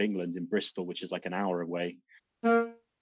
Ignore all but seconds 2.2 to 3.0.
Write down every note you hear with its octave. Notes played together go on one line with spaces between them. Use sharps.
A#3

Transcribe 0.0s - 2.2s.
England, in Bristol, which is like an hour away